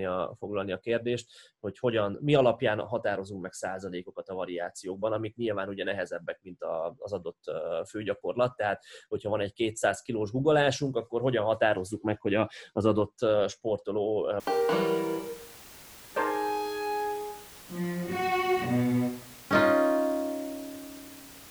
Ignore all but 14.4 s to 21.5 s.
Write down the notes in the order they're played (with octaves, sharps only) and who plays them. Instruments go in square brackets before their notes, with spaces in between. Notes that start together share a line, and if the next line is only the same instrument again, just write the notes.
[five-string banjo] G4 [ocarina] A#4
[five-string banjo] E3 F#3 G3
[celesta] D#4 A5 G6 [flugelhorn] G#4 [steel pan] A#4 C5 D5 [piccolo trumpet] G#5
[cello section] F3
F#4
B2
[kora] C#4 D#4 F4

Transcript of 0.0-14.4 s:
a, foglalni a kérdést, hogy hogyan, mi alapján határozunk meg százalékokat a variációkban, amik nyilván ugye nehezebbek, mint az adott főgyakorlat, tehát hogyha van egy 200 kilós guggolásunk, akkor hogyan határozzuk meg, hogy az adott sportoló